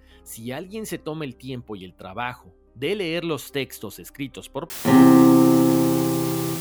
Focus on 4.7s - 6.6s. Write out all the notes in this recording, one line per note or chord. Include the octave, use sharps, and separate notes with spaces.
E2 C3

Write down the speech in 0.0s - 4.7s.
Si alguien se toma el tiempo y el trabajo de leer los textos escritos por